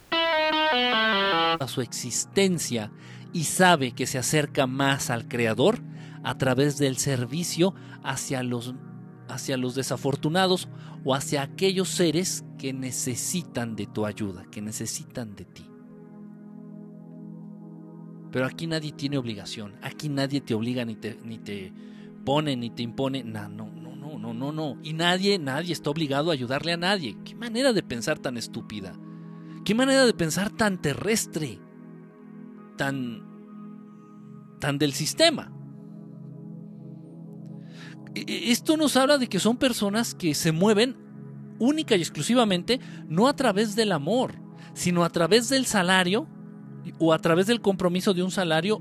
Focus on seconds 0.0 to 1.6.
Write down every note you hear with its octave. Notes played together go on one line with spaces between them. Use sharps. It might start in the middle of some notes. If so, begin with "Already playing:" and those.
E4
D#4
D#4
B3
A3
G3
E3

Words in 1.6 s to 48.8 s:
a su existencia y sabe que se acerca más al Creador a través del servicio hacia los, hacia los desafortunados o hacia aquellos seres que necesitan de tu ayuda, que necesitan de ti. Pero aquí nadie tiene obligación, aquí nadie te obliga ni te, ni te pone ni te impone, no, no, no, no, no, no, no. Y nadie, nadie está obligado a ayudarle a nadie. ¿Qué manera de pensar tan estúpida? ¿Qué manera de pensar tan terrestre? Tan tan del sistema. E, e, esto nos habla de que son personas que se mueven única y exclusivamente no a través del amor, sino a través del salario o a través del compromiso de un salario